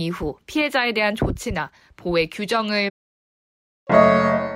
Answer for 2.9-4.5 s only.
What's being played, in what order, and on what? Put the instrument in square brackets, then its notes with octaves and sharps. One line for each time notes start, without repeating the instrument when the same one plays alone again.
[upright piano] F#1 A3 D#5 [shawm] C#5